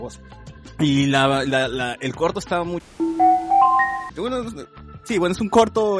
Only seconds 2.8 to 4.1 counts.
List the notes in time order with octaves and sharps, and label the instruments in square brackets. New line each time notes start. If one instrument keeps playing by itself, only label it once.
[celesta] E4
F#5
G5
C6
A#6